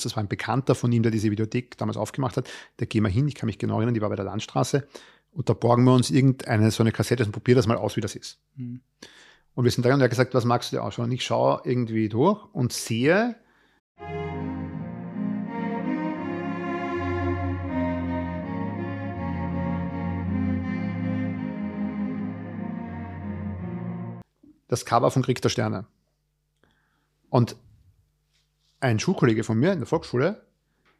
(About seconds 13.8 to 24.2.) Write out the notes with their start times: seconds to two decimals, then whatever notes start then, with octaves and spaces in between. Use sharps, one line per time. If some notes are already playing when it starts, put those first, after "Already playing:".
14.00 F2 D#3 F4 G#4
14.37 G#3 C4
14.74 A#2 F3
15.10 G#3 C4
15.47 G#2 F3 A#3 C#4
15.84 C4 D#4
16.21 G#2 F3 C#4 F4
16.95 F#2 D#3
17.68 F2 C3 F3 C4 D#4
18.05 C4 D#4
18.42 G#2 F3 A#3 C#4
18.79 C#4 F4
19.16 F2 C#3 F3 A#3 C#4
19.53 A#3 C#4
19.90 F#2 F3 A#3 C#4
20.26 G#3 C4
20.63 G#2 F3 G#3 C4
21.00 G#3 C4
21.37 F2 D#3 G#3 C4
22.10 G#2 F3
22.48 F#3 A#3
22.84 F#2 D#3
23.21 F3 G#3
23.58 A#2 F3 F#3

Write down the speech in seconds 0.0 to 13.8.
Das war ein Bekannter von ihm, der diese Videothek damals aufgemacht hat. Da gehen wir hin, ich kann mich genau erinnern, die war bei der Landstraße. Und da borgen wir uns irgendeine so eine Kassette und probieren das mal aus, wie das ist. Mhm. Und wir sind da und er hat gesagt, was magst du dir ausschauen? Und ich schaue irgendwie durch und sehe